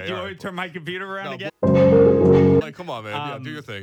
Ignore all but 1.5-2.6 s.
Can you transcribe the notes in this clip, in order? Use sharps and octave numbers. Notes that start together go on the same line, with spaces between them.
F#2 C#3 G#3 C5
A#4
G#4
F#2 C#3 F#3 A#4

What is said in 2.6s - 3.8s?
Blake, come on, man. yeah, Um, do your thing.